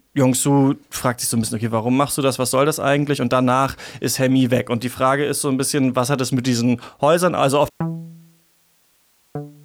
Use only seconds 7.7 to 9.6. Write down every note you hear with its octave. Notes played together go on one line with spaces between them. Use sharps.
E3
D3